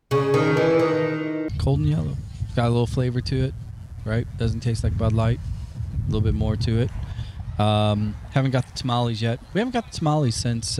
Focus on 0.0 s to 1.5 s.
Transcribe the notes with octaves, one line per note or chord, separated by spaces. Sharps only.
C#3
D#3
E3
D#3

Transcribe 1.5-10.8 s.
Cold and yellow. Got a little flavor to it, right? Doesn't taste like Bud Light. A little bit more to it. Um, haven't got the tamales yet. We haven't got the tamales since.